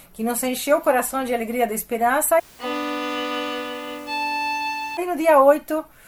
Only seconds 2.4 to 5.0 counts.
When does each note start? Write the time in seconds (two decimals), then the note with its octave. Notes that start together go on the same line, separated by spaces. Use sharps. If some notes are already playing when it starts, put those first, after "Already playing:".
2.60 B3 D4
4.08 A5